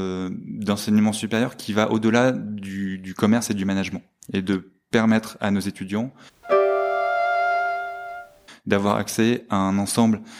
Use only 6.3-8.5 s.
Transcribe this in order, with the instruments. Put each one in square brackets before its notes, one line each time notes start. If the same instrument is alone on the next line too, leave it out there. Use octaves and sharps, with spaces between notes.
[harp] G4 D5 E5 [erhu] F5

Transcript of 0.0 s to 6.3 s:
d'enseignement supérieur qui va au-delà du, du commerce et du management et de permettre à nos étudiants